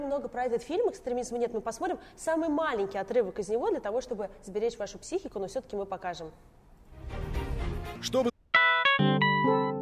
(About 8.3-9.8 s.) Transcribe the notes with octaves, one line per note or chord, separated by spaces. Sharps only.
B4 E5
C#5
D3 G3 C4
B5
C4 A4